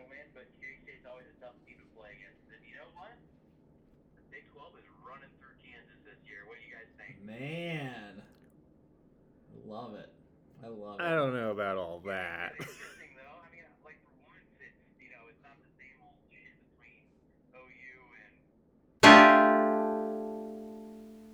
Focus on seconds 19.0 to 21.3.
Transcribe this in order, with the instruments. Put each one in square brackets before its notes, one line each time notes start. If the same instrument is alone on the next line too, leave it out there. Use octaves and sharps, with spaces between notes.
[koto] A3 D4 F4 G4 G#4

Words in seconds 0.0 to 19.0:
to win, but State's always a tough team to play against. And you know what? The Big 12 is running through Kansas this year. What do you guys think? Man. Love it. I love it. I don't know about all that.